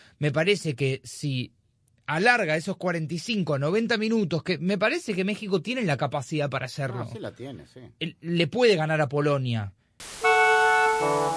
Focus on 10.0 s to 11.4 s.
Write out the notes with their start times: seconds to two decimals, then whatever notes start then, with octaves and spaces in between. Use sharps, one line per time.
10.24 A4 F#5 C#6 E6
11.00 D3 E3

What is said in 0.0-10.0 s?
me parece que si alarga esos 45 a 90 minutos, que me parece que México tiene la capacidad para hacerlo. Sí la tiene, sí. Le puede ganar a Polonia,